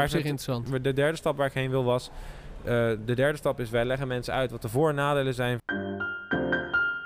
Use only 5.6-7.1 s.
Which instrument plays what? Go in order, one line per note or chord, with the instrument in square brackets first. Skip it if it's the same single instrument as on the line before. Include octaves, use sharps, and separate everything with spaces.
[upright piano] G2 G3 D4 F4 G6
F6
D2 C3 F3 D4 F4 G6
G6
F6